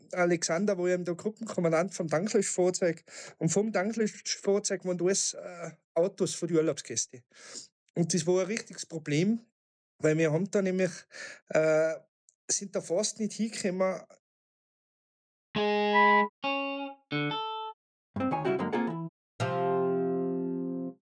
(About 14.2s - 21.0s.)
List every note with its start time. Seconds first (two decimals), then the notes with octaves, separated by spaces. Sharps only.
15.56 G#3 G#4
15.94 B5
16.44 C#4
17.12 D3
17.31 A4
18.16 G2 C4
18.31 D2 D#3 C#5 G#5
18.45 C#3 G3 C#4 E4 F#4 G4
18.59 G2 D3 F#3 G#3 A#3
18.72 A#3 C4 F4 G#4 A4 F#5
18.87 E3 E4
19.40 C3 F3